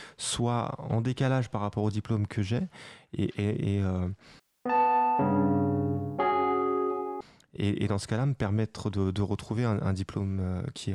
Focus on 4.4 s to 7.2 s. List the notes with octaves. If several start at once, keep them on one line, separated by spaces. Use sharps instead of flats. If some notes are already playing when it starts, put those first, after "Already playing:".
B3 A5
G2 C#3
C#4 F#4 G#4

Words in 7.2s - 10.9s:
et, et, dans ce cas-là, me permettre de, de retrouver un, un, diplôme qui est